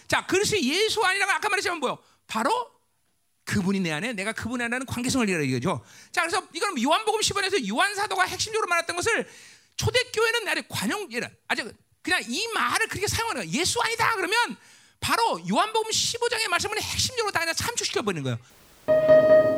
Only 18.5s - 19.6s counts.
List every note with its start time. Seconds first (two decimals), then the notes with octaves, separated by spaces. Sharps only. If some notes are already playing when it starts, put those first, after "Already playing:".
18.88 D#5
19.09 D#5
19.30 D#5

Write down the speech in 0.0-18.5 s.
자, 그리스도 예수 안이라고 아까 말했지만 뭐요? 바로 그분이 내 안에 내가 그분 안에는 관계성을 이루는 거죠. 자, 그래서 이건 요한복음 10원에서 요한 사도가 핵심적으로 말했던 것을 초대교회는 아직 관용이라 아직 그냥 이 말을 그렇게 사용하는 거예요. 예수 아니다 그러면 바로 요한복음 15장의 말씀을 핵심적으로 다 그냥 참축시켜 버리는 거예요.